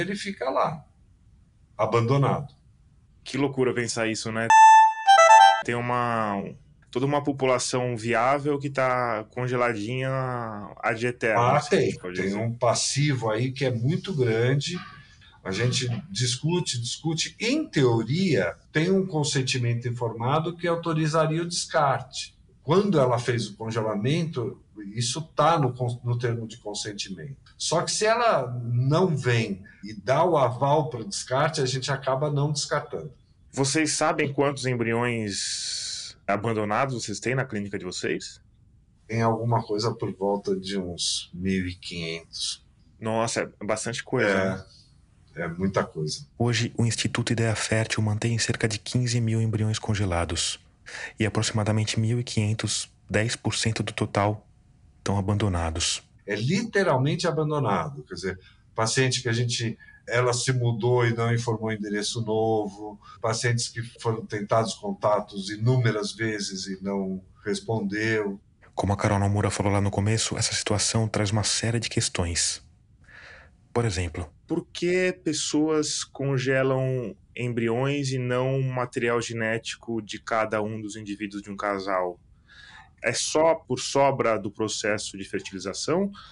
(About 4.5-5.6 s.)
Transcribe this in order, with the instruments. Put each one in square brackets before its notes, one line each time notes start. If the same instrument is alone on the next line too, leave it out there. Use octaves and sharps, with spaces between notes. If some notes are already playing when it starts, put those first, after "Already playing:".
Already playing: [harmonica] A5
G5
E5
A5
G5